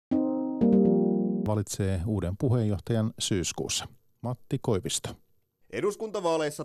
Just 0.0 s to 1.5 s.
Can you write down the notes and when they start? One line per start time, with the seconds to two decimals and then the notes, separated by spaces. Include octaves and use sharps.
0.11 C4 D#4
0.61 G3 A#3
0.73 G3
0.85 F3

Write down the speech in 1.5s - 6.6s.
valitsee uuden puheenjohtajan syyskuussa. Matti Koivisto. Eduskuntavaaleissa